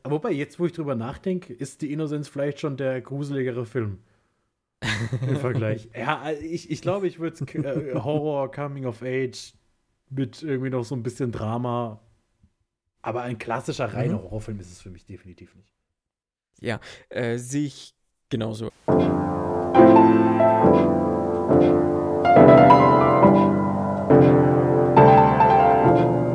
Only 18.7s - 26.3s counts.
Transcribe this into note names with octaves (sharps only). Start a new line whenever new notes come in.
G1 F2 D3
A2 F3 C4 E4 G5
A5
E5
F2 D3 G3 B3 E4
G1 F2 D3 F3
F5
F1 E2 D3 G3 B3 E5
E5
F5
B5
C6
D6
G1 G2 E3 G3 B5
F1 F2 D3 F3
D2 C3 G3 C4 A5
G5
A5
A5
G5
F5
G5
E1 E2 D3 F3 F5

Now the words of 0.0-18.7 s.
Wobei, jetzt wo ich drüber nachdenke, ist die Innocence vielleicht schon der gruseligere Film. Im Vergleich. Ja, ich, ich glaube, ich würde es äh, Horror, Coming of Age mit irgendwie noch so ein bisschen Drama aber ein klassischer reiner mhm. Horrorfilm ist es für mich definitiv nicht. Ja, äh, sehe ich genauso.